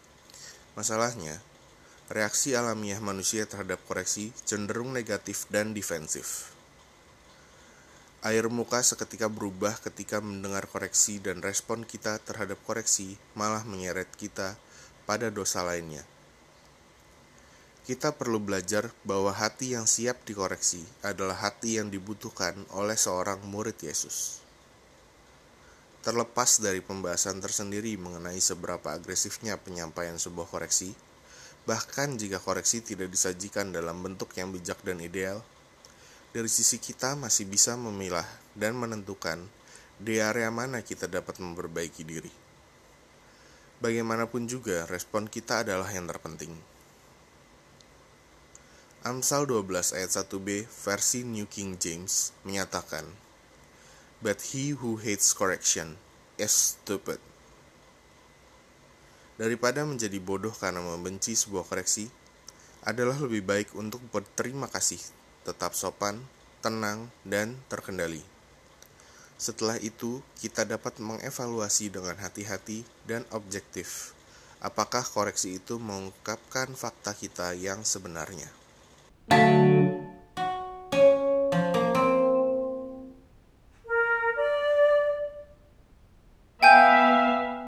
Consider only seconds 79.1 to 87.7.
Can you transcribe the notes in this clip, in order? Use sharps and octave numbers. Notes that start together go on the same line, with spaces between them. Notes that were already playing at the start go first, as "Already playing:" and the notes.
D3 F#3 A3 F5 A5 C#6
F#4
C#4
F3
A#3
C4
A#4
D5
B3 E5 F5 G5 G#5 G6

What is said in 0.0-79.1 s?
Masalahnya, reaksi alamiah manusia terhadap koreksi cenderung negatif dan defensif. Air muka seketika berubah ketika mendengar koreksi dan respon kita terhadap koreksi malah menyeret kita pada dosa lainnya. Kita perlu belajar bahwa hati yang siap dikoreksi adalah hati yang dibutuhkan oleh seorang murid Yesus. Terlepas dari pembahasan tersendiri mengenai seberapa agresifnya penyampaian sebuah koreksi, bahkan jika koreksi tidak disajikan dalam bentuk yang bijak dan ideal, dari sisi kita masih bisa memilah dan menentukan di area mana kita dapat memperbaiki diri. Bagaimanapun juga, respon kita adalah yang terpenting. Amsal 12 ayat 1b versi New King James menyatakan, but he who hates correction is stupid. Daripada menjadi bodoh karena membenci sebuah koreksi, adalah lebih baik untuk berterima kasih, tetap sopan, tenang, dan terkendali. Setelah itu, kita dapat mengevaluasi dengan hati-hati dan objektif apakah koreksi itu mengungkapkan fakta kita yang sebenarnya.